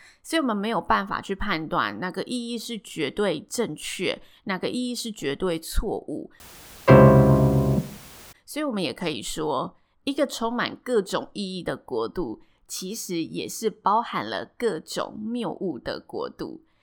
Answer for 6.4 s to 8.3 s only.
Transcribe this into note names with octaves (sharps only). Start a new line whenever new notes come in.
C#2 F#2 C3 E4 C5 C#5